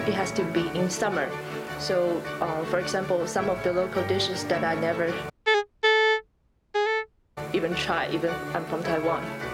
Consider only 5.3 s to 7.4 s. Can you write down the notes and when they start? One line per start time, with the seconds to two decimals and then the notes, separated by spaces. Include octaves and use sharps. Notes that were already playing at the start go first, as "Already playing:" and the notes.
5.47 A4
5.54 G#4
5.83 A4
6.75 G#4
6.86 A4